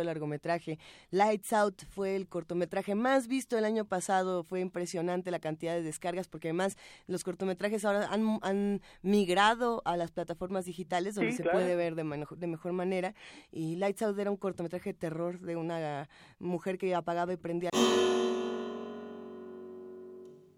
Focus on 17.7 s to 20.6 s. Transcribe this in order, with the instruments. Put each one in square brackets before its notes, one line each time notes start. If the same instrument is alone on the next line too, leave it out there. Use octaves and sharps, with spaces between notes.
[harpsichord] F#2 G#3 A#3 B3 D4